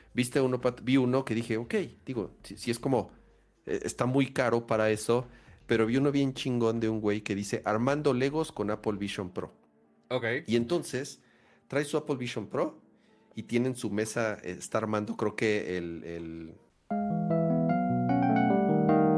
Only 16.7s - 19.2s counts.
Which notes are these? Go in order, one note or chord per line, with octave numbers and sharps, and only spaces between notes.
G#3 F5
E3
E3 E5
B3
F#3 F5
B2
C#4 F#5
G5
A3
F#5
G3
D#3
D#3 F5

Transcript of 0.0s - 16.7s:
Viste uno, vi uno que dije, ok, digo, si, es como, eh, está muy caro para eso, pero vi uno bien chingón de un güey que dice, armando Legos con Apple Vision Pro. Ok. Y entonces, trae su Apple Vision Pro y tiene en su mesa, eh, está armando, creo que el,